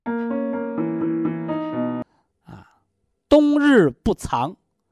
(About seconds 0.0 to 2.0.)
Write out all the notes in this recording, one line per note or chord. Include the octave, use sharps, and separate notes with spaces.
A#3
C#4
A#3
E3
E3
E3
D#4
B2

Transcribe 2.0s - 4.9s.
啊，冬日不藏，